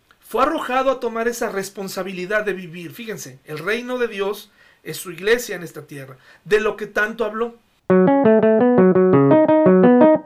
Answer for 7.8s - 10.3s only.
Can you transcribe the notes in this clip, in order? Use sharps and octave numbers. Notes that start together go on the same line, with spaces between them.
F#3
C#4
A3
A3
B3
F#3
F#3
C#3
D#4
D#4
F#3
B3
D#4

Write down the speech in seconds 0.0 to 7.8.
fue arrojado a tomar esa responsabilidad de vivir. Fíjense, el reino de Dios es su iglesia en esta tierra, de lo que tanto habló.